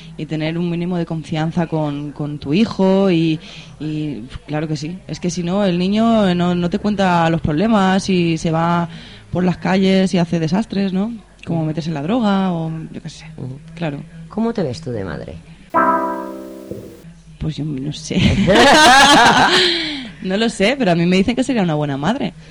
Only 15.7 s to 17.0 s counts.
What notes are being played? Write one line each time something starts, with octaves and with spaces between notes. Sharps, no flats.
G3 C4 D#4 E4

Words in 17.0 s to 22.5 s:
pues yo no sé. no lo sé, pero a mí me dicen que sería una buena madre.